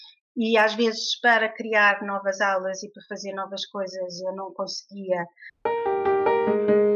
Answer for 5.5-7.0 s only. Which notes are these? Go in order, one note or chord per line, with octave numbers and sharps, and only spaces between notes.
A#4
G4
G4
A#4
G#3
G#3